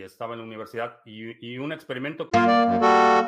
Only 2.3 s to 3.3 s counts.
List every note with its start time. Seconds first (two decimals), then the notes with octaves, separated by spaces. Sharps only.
2.34 A#3 F4
2.48 D5
2.65 F#2
2.81 G3 F#4 A4